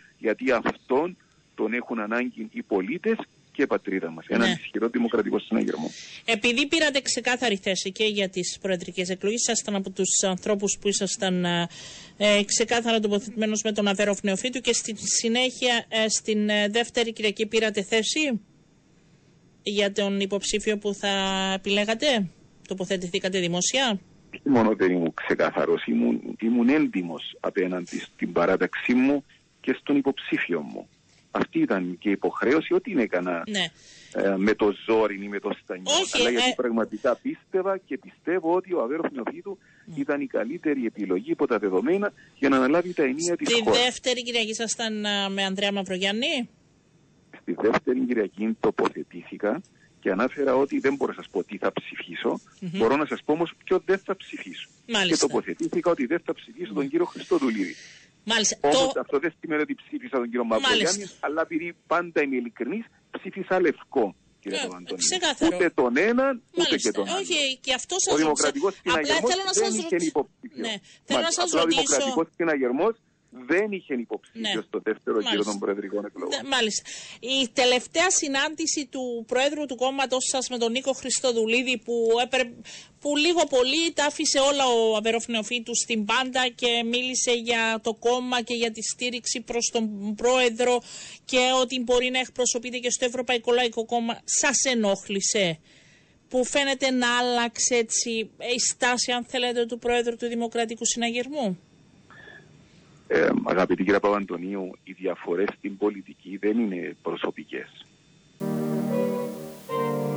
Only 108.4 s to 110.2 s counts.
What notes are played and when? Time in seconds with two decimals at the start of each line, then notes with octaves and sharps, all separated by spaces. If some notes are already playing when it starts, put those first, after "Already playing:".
Already playing: D#3 G3 A#3
108.90 B4 C#5
109.70 D3 G3 A#3 A#4 C5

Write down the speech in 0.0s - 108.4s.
γιατί αυτόν τον έχουν ανάγκη οι πολίτες και η πατρίδα μας. Ναι. Έναν ισχυρό δημοκρατικό συναγερμό. Επειδή πήρατε ξεκάθαρη θέση και για τις προεδρικές εκλογές, ήσασταν από τους ανθρώπους που ήσασταν ε, ε ξεκάθαρα τοποθετημένος με τον Αβέροφ Νεοφύτου και στη συνέχεια ε, στην ε, δεύτερη Κυριακή πήρατε θέση για τον υποψήφιο που θα επιλέγατε; Τοποθετηθήκατε δημοσία. Μόνο δεν ήμουν ξεκάθαρο, ήμουν, ήμουν έντιμος απέναντι στην παράταξή μου και στον υποψήφιο μου. Αυτή ήταν και η υποχρέωση, ότι είναι έκανα Ναι. ε, με το ζόρι ή με το στανιό. Όχι, αλλά γιατί ε, πραγματικά πίστευα και πιστεύω ότι ο Αβέροφ Νεοφίτου Ναι. ήταν η καλύτερη επιλογή από τα δεδομένα για να αναλάβει τα ενία της Τη χώρας. δεύτερη Κυριακή ήσασταν α, με Ανδρέα Μαυρογιάννη; Στη δεύτερη Κυριακή τοποθετήθηκα και ανάφερα ότι δεν μπορώ να σας πω τι θα ψηφισω Μπορώ να σας πω όμως ποιο δεν θα ψηφίσω. Μάλιστα. Και τοποθετήθηκα ότι δεν θα ψηφίσω τον κύριο Χριστοδουλίδη. Μάλιστα. Όμως Το... αυτό δεν σημαίνει ότι ψήφισα τον κύριο Μάλιστα. Μαυρογιάννη, αλλά επειδή πάντα είμαι ειλικρινής, ψήφισα λευκό. Κύριε Ε, Παπαντονίου. ξεκάθαρο. Ούτε τον έναν, ούτε Μάλιστα. και τον άλλον. Όχι, και αυτό σας Ο δημοκρατικός Απλά συναγερμός θέλω να δεν σας είχε ρωτήσω. υποψήφιο. Ναι, θέλω να Μάλιστα. σας Απλά Ο ρωτήσω. δημοκρατικός συναγερμός δεν είχε υποψήφιο Ναι. στο δεύτερο γύρο Μάλιστα. των προεδρικών εκλογών. Ναι, Μάλιστα. Η τελευταία συνάντηση του Προέδρου του κόμματος σας με τον Νίκο Χριστοδουλίδη που, έπρε- που λίγο πολύ τα άφησε όλα ο Αβερόφ Νεοφύτου στην πάντα και μίλησε για το κόμμα και για τη στήριξη προς τον Πρόεδρο και ότι μπορεί να εκπροσωπείται και στο Ευρωπαϊκό Λαϊκό Κόμμα. Σας ενόχλησε που φαίνεται να άλλαξε έτσι η στάση αν θέλετε του Πρόεδρου του Δημοκρατικού Συναγερμού; Ε, αγαπητή κυρία Παπαντονίου, οι διαφορές στην πολιτική δεν είναι προσωπικές.